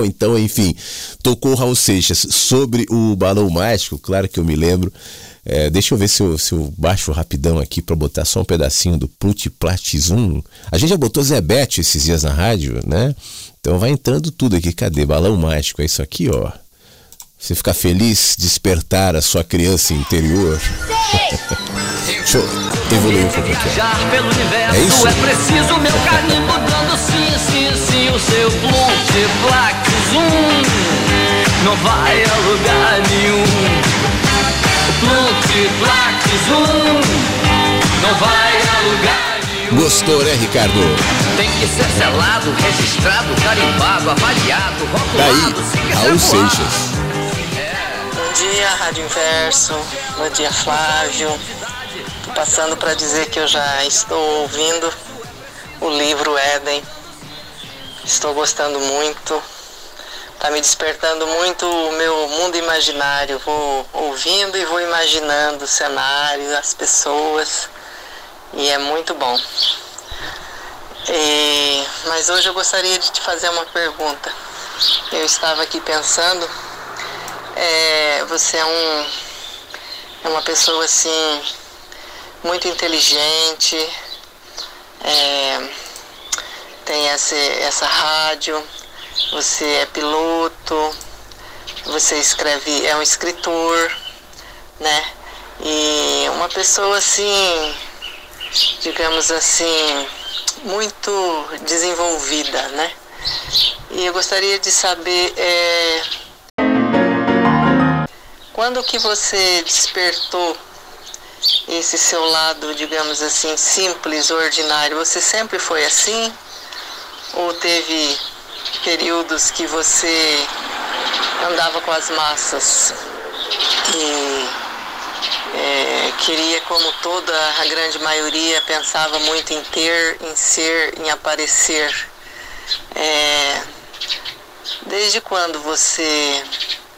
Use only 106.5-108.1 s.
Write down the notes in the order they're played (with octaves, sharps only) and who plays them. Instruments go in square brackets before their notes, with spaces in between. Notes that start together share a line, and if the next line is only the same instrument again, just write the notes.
[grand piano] A3 C4 D#4
A#2
F#3 A#3 C#4 F4
A#2
F#3 A#3 C#4 F4
D#2 C6
D#3 F#3 C4 F6
D#2 D#6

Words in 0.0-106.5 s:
Então, enfim, tocou o Raul Seixas sobre o balão mágico, claro que eu me lembro. É, deixa eu ver se eu, se eu baixo rapidão aqui para botar só um pedacinho do Plut Platizum. A gente já botou Zé Beto esses dias na rádio, né? Então vai entrando tudo aqui. Cadê? Balão mágico. É isso aqui, ó. Você ficar feliz, despertar a sua criança interior. Deixa eu evoluir um pouco aqui. É isso? É preciso meu carimbo dando sim, sim, sim. O seu Plut Zoom não vai a lugar nenhum. Zoom não vai a lugar nenhum. Gostou, né, Ricardo? Tem que ser selado, registrado, carimbado, avaliado, rotulado. Daí, Raul Seixas. Bom dia, Rádio Inverso. Bom dia, Flávio. Tô passando para dizer que eu já estou ouvindo o livro Éden. Estou gostando muito tá me despertando muito o meu mundo imaginário. Vou ouvindo e vou imaginando o cenário, as pessoas, e é muito bom. E, mas hoje eu gostaria de te fazer uma pergunta. Eu estava aqui pensando, é, você é um é uma pessoa assim muito inteligente, é, tem essa, essa rádio, você é piloto, você escreve, é um escritor, né? E uma pessoa assim, digamos assim, muito desenvolvida, né? E eu gostaria de saber é,